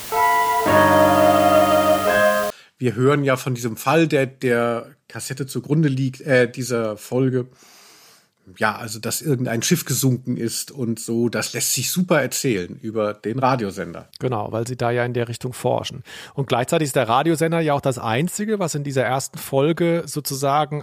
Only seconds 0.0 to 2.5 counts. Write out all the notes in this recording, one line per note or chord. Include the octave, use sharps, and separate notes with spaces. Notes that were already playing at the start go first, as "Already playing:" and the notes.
A4 F5 B5
G2 D3 D#4 C#5 D#5 F5 A#5
G#3 C5 G#6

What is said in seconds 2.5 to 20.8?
wir hören ja von diesem Fall, der der Kassette zugrunde liegt, äh, dieser Folge ja, also dass irgendein Schiff gesunken ist und so, das lässt sich super erzählen über den Radiosender. Genau, weil sie da ja in der Richtung forschen. Und gleichzeitig ist der Radiosender ja auch das Einzige, was in dieser ersten Folge sozusagen